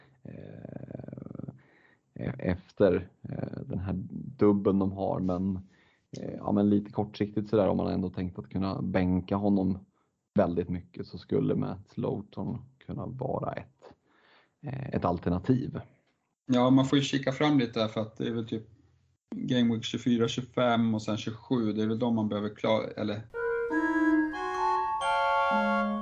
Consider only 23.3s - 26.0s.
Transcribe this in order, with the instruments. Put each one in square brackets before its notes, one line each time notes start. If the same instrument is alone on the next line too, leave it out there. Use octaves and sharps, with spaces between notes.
[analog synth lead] A#4 [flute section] C5 B5 F#6
[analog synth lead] D#4 [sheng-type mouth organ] E4 [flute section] C5 A#5 G#6
[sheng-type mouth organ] F#4 G#5 [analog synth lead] C6
[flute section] A5 A#5 [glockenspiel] C#6
[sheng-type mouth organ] C#5 F5 [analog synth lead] G5 [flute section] A5 [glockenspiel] C#6 G7
[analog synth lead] G#3